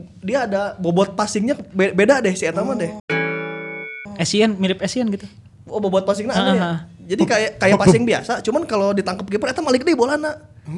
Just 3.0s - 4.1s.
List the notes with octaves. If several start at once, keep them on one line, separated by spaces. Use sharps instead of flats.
E3 G3 C#4 A4 F#6 C#7 D7